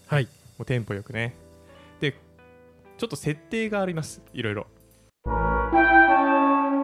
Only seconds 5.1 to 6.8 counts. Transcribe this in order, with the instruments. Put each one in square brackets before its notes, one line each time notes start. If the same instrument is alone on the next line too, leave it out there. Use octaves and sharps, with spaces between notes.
[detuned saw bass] A1 [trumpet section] C#4 A#4 B4
[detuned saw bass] E4 [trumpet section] G5
[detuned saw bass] C#4 [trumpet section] C#5 D#5 A5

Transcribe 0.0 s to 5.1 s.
はい。もうテンポよくね。でちょっと設定があります。いろいろ。